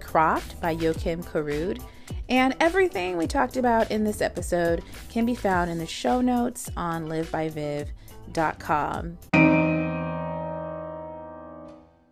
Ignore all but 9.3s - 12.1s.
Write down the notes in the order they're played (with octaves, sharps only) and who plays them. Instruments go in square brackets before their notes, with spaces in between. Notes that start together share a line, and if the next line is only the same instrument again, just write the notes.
[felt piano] E2 C4 D#4 D7 D#7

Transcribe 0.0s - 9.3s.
Croft by Joakim Karud. And everything we talked about in this episode can be found in the show notes on livebyviv.com.